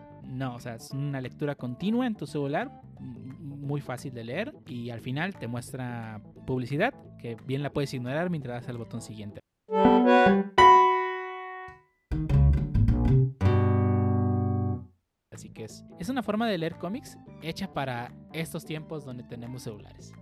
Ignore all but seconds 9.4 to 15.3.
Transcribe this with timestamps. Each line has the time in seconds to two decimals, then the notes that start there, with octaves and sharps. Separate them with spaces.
9.71 G3 A4
9.85 B3
10.04 F#4 B4 C#5
10.26 G3
10.58 F#4 B5
12.11 D#3
12.29 C#2 C#3
12.53 D3 F#3
12.74 G#1 A#2
12.88 A#1
13.05 C3 C#4
13.41 G2 B2